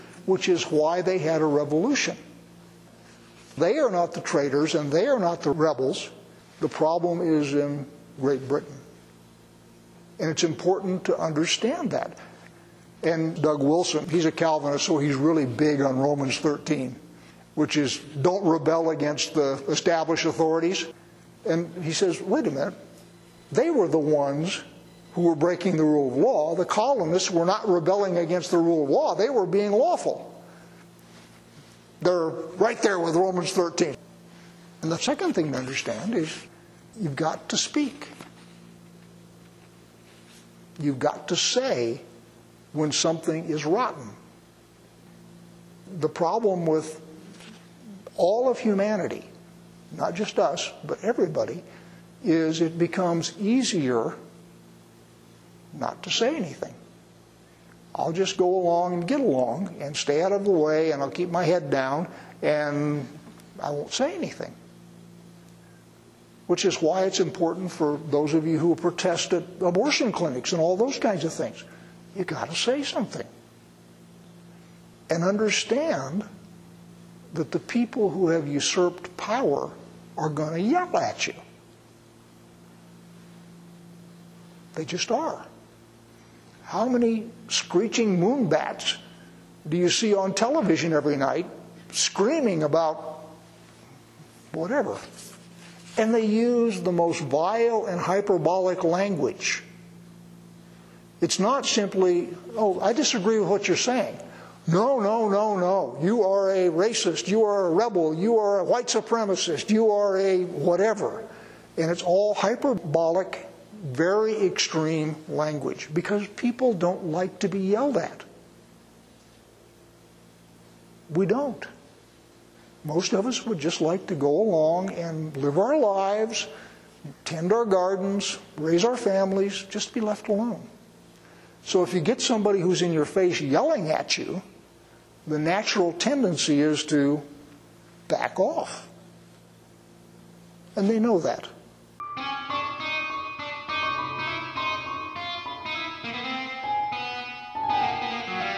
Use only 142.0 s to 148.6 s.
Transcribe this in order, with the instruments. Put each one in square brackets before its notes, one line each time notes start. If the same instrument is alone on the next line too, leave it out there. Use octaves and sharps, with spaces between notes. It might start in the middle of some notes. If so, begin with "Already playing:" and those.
Already playing: [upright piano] D6
[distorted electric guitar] C4
C#4
[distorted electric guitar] D4 [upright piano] C#6
[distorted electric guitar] D#4
[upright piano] C#6
[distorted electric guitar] D4
[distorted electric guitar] D#4 [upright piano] D6
[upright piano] C#6
B5
[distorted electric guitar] D#4
E4
[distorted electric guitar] D#4 [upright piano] C6
[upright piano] C#6
[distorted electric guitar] F4
[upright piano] B5
[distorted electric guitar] D#4
E4
A#3
B3
C4
[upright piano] G#5
[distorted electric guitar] B3
[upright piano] A5
G#5
[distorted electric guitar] B3 [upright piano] G5
[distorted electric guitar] A#3 [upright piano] F#5
[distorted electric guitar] B3
A#3
F#3
[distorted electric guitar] G3 [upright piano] F5